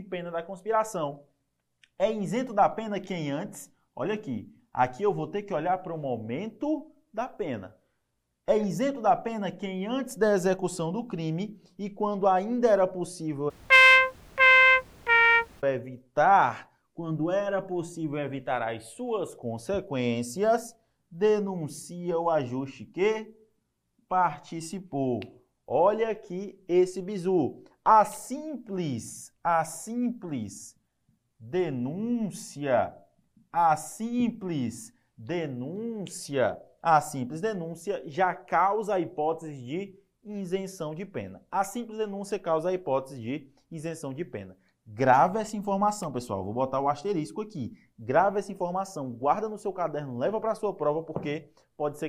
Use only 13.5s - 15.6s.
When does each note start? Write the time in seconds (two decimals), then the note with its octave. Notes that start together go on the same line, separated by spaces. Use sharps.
13.70 C5
14.39 C5
15.08 A#4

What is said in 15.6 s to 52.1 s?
evitar, quando era possível evitar as suas consequências, denuncia o ajuste que participou. Olha aqui esse bizu. A simples, a simples denúncia, a simples denúncia, a simples denúncia já causa a hipótese de isenção de pena. A simples denúncia causa a hipótese de isenção de pena. Grave essa informação, pessoal. Vou botar o asterisco aqui. Grave essa informação, guarda no seu caderno, leva para a sua prova, porque pode ser